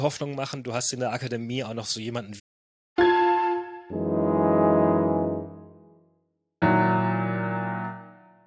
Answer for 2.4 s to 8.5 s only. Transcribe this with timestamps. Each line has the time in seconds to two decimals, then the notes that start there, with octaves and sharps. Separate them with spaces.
2.98 F4 A5 G#6
3.92 F#2 E3 G#3 D#4
6.62 A#2 D#3 F#3 E4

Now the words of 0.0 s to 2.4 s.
Hoffnung machen. Du hast in der Akademie auch noch so jemanden